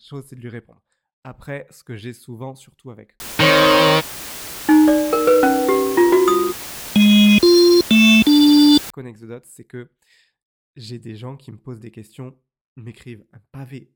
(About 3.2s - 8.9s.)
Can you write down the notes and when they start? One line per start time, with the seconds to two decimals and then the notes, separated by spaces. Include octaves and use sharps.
3.40 D#3 C4 C5 C#5
4.69 D#4
4.88 D5
5.13 A#4
5.27 B4
5.43 C#4
5.69 G4
5.97 F4
6.12 F#4
6.28 D#6
6.96 G#3
7.43 F4
7.91 A3
8.27 D4